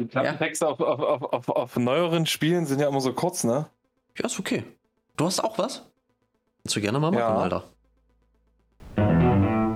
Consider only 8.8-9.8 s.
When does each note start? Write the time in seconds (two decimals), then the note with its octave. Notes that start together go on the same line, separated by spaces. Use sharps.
8.98 G#2
9.09 E2
9.20 B2
9.31 G2
9.42 A2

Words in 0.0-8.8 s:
Die Klappentexte auf, auf, auf, auf, auf neueren Spielen sind ja immer so kurz, ne? ja, ist okay. Du hast auch was? Kannst du gerne mal machen, Ja. Alter.